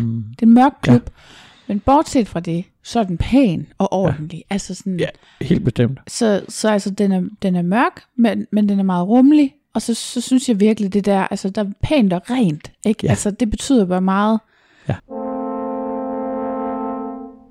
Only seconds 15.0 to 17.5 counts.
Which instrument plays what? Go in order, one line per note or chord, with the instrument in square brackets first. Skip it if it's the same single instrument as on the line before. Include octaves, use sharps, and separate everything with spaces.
[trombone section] A3 A#3 C4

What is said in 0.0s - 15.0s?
Øhm, Det er en mørk klub. Ja. Men bortset fra det, så er den pæn og ordentlig. Ja. Altså sådan, ja, helt bestemt. Så, så altså, den er, den er mørk, men, men den er meget rummelig. Og så, så synes jeg virkelig, det der, altså der er pænt og rent. Ikke? Ja. Altså det betyder bare meget Ja.